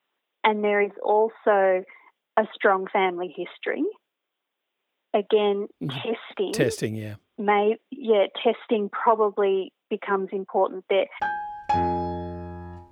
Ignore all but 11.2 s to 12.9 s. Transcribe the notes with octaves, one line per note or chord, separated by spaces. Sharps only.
G#5 G6
F2 G#5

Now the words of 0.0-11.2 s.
and there is also a strong family history, again, mm. testing. Testing, yeah. May yeah, testing probably becomes important there.